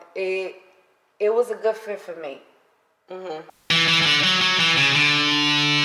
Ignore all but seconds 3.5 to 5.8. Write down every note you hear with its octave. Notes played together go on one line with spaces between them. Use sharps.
E3
E3
E3
D3
F#3
F#3
E3
C#3
D3